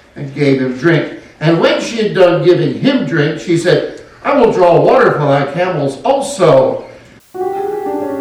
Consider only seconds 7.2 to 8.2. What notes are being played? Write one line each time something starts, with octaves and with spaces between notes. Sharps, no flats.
F#4
G4
G#4
G4
D4
C#4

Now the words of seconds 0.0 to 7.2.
and gave him drink. And when she had done giving him drink, she said, I will draw water for thy camels also